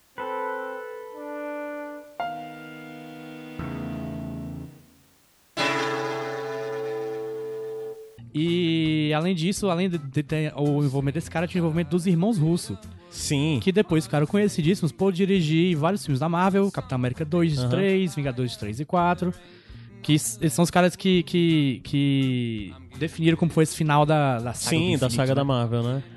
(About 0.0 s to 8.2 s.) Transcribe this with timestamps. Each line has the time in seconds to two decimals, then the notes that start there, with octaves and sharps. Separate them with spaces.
0.18 C4 A4 B4
1.15 D4
2.20 D#3 B3 F5
3.59 E2 C#3 A3
5.57 A2 C3 E4